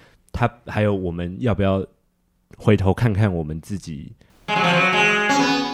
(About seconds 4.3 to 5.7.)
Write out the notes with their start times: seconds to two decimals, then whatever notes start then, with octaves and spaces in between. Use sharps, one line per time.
4.48 G#3
4.56 F#3
4.64 F3
4.73 F#3
4.93 G#3
5.29 C#4
5.39 B3